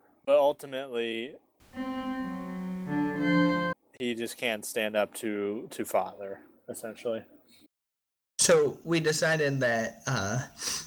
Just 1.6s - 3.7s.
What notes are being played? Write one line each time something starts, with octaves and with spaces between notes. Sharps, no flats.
C4
F#3
D3 D4
F3 C5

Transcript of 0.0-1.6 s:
but ultimately,